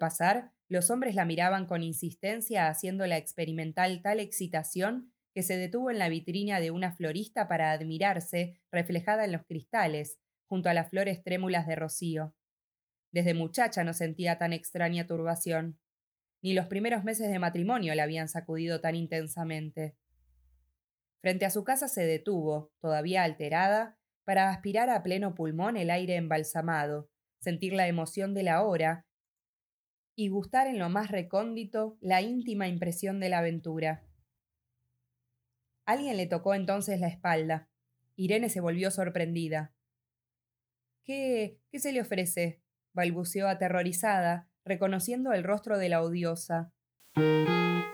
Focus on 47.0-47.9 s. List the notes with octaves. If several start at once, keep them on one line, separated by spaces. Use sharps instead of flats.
D#3 A#4
F3 G#4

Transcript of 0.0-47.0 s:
pasar, los hombres la miraban con insistencia haciéndola experimentar tal excitación que se detuvo en la vitrina de una florista para admirarse, reflejada en los cristales, junto a las flores trémulas de rocío. Desde muchacha no sentía tan extraña turbación. Ni los primeros meses de matrimonio la habían sacudido tan intensamente. Frente a su casa se detuvo, todavía alterada, para aspirar a pleno pulmón el aire embalsamado, sentir la emoción de la hora y gustar en lo más recóndito la íntima impresión de la aventura. Alguien le tocó entonces la espalda. Irene se volvió sorprendida. ¿Qué. qué se le ofrece? balbuceó aterrorizada, reconociendo el rostro de la odiosa.